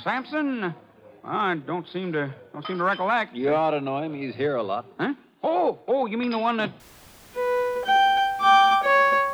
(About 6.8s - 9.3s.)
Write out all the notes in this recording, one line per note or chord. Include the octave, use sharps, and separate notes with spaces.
B4
G5
G5 D6
C#5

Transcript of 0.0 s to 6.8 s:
Sampson? I don't seem to don't seem to recollect. You ought to know him. He's here a lot. Huh? Oh, oh, you mean the one that